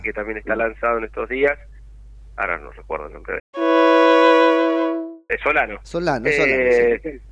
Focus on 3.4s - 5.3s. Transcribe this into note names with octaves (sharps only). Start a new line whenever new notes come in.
E4 B4 C#5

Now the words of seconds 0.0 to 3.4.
que también está lanzado en estos días. Ahora no recuerdo el nombre.